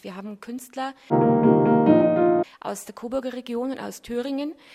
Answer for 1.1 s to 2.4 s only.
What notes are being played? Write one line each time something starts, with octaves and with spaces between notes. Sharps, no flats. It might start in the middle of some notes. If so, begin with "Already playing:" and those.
Already playing: C#2 C3 D#3 A#3
A#3
C#2 C3 D#3 A#3
A#3
A#1 A#2 D#4
D#4
F4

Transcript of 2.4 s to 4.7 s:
aus der Coburger Region und aus Thüringen,